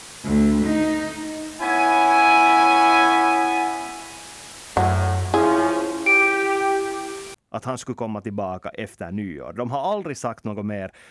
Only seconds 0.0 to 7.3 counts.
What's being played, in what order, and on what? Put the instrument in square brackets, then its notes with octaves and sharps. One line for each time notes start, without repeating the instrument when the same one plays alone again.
[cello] D2
D#4
[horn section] B3 C#4 E4 G#5
[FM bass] F#2 [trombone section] A2 [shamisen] F#3
[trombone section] F3 C#4 [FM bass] E4 [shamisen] G#4
[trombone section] G4 [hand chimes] D7